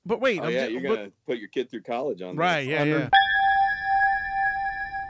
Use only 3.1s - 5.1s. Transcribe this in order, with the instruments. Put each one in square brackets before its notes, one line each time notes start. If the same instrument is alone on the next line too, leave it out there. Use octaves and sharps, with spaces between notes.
[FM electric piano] G5 G#6 A6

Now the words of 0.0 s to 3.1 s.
But wait, Oh I'm yeah, ju- you're but- gonna put your kid through college on right? This. Yeah, on yeah.